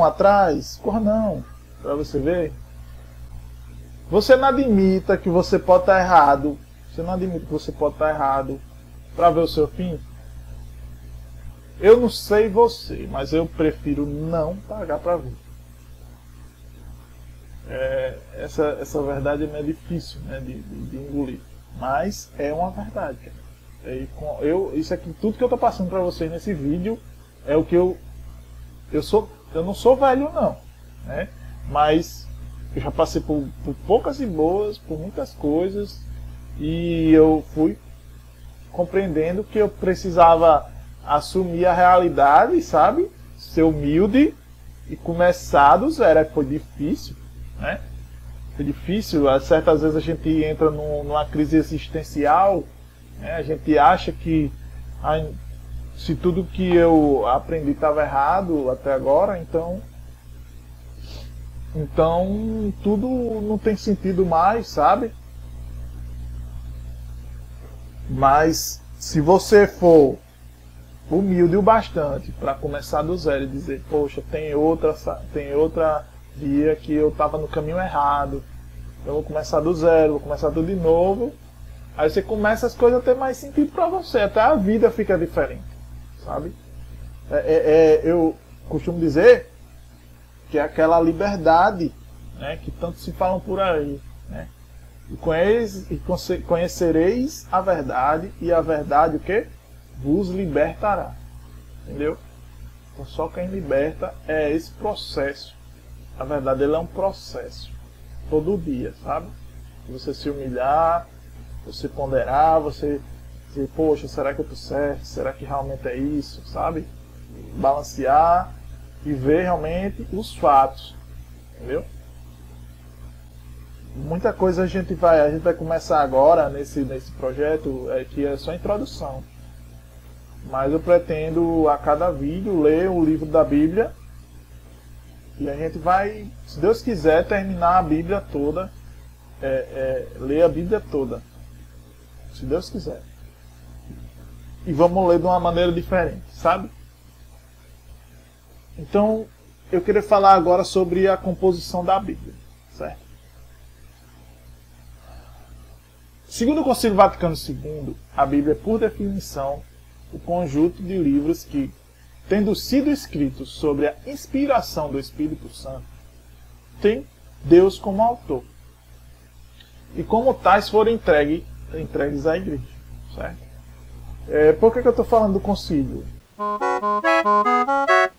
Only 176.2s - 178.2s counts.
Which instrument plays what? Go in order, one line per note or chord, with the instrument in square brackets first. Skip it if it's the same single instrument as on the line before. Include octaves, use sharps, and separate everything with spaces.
[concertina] G#3
C#4 F#4 B4
G#3
E4 C#5 E5 G#5
G#3
B3 G#4
C#4
F#4 C#5 E5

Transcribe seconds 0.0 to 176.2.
atrás, corra não para você ver. Você não admita que você pode estar errado. Você não admite que você pode estar errado para ver o seu fim. Eu não sei você, mas eu prefiro não pagar para ver é, essa, essa verdade é meio difícil né, de, de, de, engolir. Mas é uma verdade, cara. com, eu, isso aqui, tudo que eu tô passando para vocês nesse vídeo é o que eu. Eu, sou, eu não sou velho, não. Né? Mas eu já passei por, por poucas e boas, por muitas coisas. E eu fui compreendendo que eu precisava assumir a realidade, sabe? Ser humilde e começar do zero. Foi difícil, né? É difícil, certas vezes a gente entra numa crise existencial, né? a gente acha que se tudo que eu aprendi estava errado até agora, então então tudo não tem sentido mais, sabe? Mas se você for humilde o bastante para começar do zero e dizer, poxa, tem outra, tem outra via que eu estava no caminho errado. Eu vou começar do zero, vou começar tudo de novo. Aí você começa as coisas a ter mais sentido para você, até a vida fica diferente, sabe? É, é, é, eu costumo dizer que é aquela liberdade né, que tanto se falam por aí. Né? E, conhece, e conhecereis a verdade, e a verdade o que? Vos libertará. Entendeu? Então só quem liberta é esse processo na verdade, ele é um processo. Todo dia, sabe? Você se humilhar, você ponderar, você dizer, poxa, será que eu estou certo? Será que realmente é isso? Sabe? Balancear e ver realmente os fatos. Entendeu? Muita coisa a gente vai, a gente vai começar agora nesse, nesse projeto, é que é só introdução. Mas eu pretendo a cada vídeo ler o livro da Bíblia e a gente vai, se Deus quiser, terminar a Bíblia toda, é, é, ler a Bíblia toda. Se Deus quiser. E vamos ler de uma maneira diferente, sabe? Então, eu queria falar agora sobre a composição da Bíblia, certo? Segundo o Concílio Vaticano II, a Bíblia é, por definição, o conjunto de livros que tendo sido escritos sobre a inspiração do Espírito Santo, tem Deus como autor. E como tais foram entregue, entregues à igreja. Certo? É, por que, que eu estou falando do concílio?